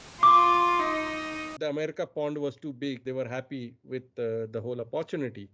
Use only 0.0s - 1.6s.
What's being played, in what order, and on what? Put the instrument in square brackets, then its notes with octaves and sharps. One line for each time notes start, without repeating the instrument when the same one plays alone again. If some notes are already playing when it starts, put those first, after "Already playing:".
[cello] F4 [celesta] D6
[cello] D#4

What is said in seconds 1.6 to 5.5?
the America pond was too big. They were happy with uh, the whole opportunity.